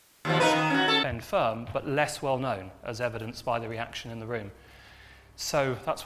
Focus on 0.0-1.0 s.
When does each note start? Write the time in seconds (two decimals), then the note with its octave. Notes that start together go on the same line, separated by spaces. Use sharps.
0.25 D#2 B2 F3
0.40 D#4 A#4 B4
0.53 D#3
0.70 C#4 F#4
0.88 A4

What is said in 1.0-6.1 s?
end firm, but less well known, as evidenced by the reaction in the room. So that's